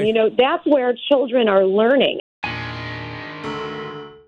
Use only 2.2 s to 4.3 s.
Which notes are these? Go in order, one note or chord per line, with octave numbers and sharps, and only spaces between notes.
E2 A#2 D#3 G#3 D4 G#5 C#7
D2 A#5 C#6 E6